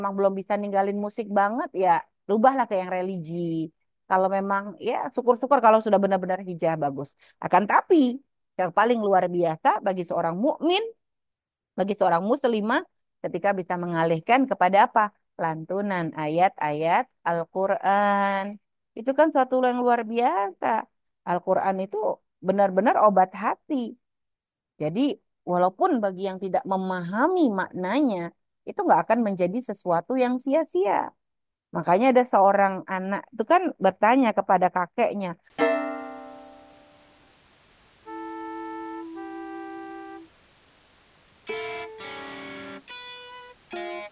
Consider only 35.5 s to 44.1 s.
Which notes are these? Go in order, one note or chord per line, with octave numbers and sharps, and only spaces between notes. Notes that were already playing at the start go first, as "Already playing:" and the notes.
C4 D4 A#4 E5
E4 A4
G4
E4 F4 A4
G3 C#4
B4
F4 D#5 G#5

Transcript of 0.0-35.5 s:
memang belum bisa ninggalin musik banget ya rubahlah ke yang religi. Kalau memang ya syukur-syukur kalau sudah benar-benar hijrah bagus. Akan tapi yang paling luar biasa bagi seorang mukmin, bagi seorang muslimah ketika bisa mengalihkan kepada apa? Lantunan ayat-ayat Al-Qur'an. Itu kan suatu yang luar biasa. Al-Qur'an itu benar-benar obat hati. Jadi walaupun bagi yang tidak memahami maknanya, itu nggak akan menjadi sesuatu yang sia-sia. Makanya ada seorang anak itu kan bertanya kepada kakeknya,